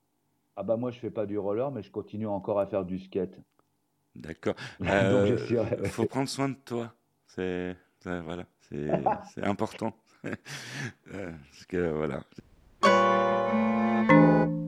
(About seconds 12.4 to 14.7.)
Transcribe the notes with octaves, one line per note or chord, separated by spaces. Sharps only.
A#2 G3 F4 B4 C#5 C#6
A3
D2 E3 G#3 D4 B4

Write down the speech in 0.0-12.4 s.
Ah bah moi je fais pas du roller, mais je continue encore à faire du skate. D'accord. Euh, j'essaierai. faut prendre soin de toi. C'est voilà, c'est important. Euh, Parce que voilà,